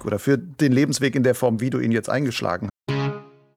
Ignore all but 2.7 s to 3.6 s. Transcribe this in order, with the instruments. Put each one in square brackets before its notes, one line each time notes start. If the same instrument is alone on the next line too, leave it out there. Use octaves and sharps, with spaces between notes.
[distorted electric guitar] C#3 [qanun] G#3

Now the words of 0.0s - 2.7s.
oder für den Lebensweg in der Form, wie du ihn jetzt eingeschlagen